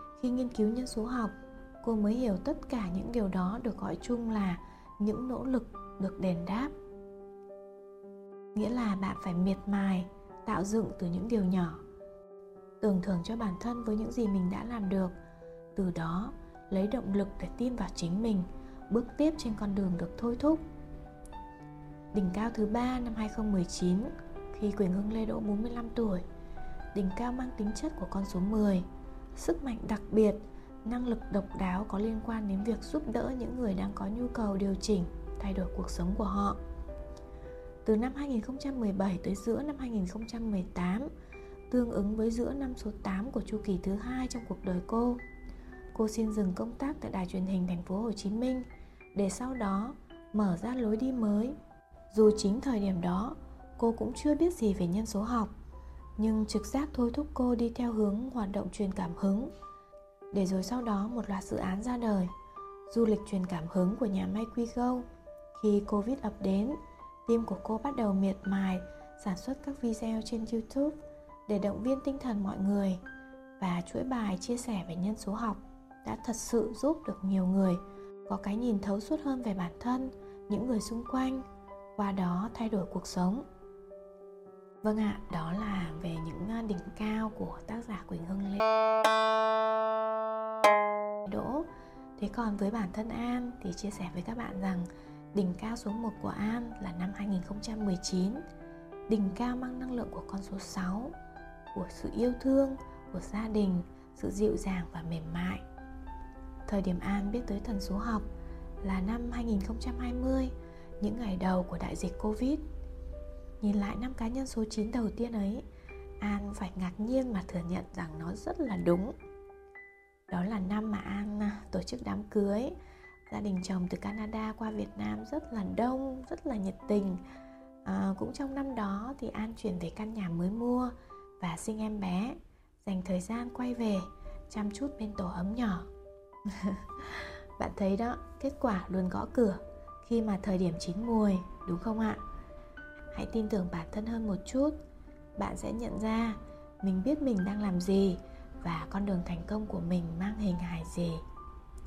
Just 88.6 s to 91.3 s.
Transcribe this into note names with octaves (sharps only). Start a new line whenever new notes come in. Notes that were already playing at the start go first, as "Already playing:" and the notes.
Already playing: A3
A3
G#3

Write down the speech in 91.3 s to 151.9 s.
Đỗ. Thế còn với bản thân An thì chia sẻ với các bạn rằng đỉnh cao số 1 của An là năm 2019. Đỉnh cao mang năng lượng của con số 6, của sự yêu thương, của gia đình, sự dịu dàng và mềm mại. Thời điểm An biết tới thần số học là năm 2020, những ngày đầu của đại dịch Covid. Nhìn lại năm cá nhân số 9 đầu tiên ấy, An phải ngạc nhiên mà thừa nhận rằng nó rất là đúng Đó là năm mà An à, tổ chức đám cưới Gia đình chồng từ Canada qua Việt Nam rất là đông, rất là nhiệt tình à, Cũng trong năm đó thì An chuyển về căn nhà mới mua Và sinh em bé Dành thời gian quay về chăm chút bên tổ ấm nhỏ. Bạn thấy đó, kết quả luôn gõ cửa khi mà thời điểm chín mùi, đúng không ạ? Hãy tin tưởng bản thân hơn một chút bạn sẽ nhận ra mình biết mình đang làm gì và con đường thành công của mình mang hình hài gì.